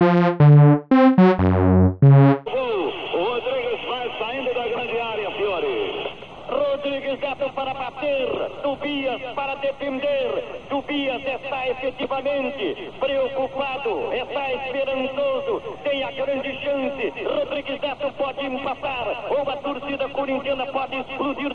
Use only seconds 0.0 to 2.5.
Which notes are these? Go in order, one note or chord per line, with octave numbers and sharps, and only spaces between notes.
F3
D3
C4
F#3
F#2
C#3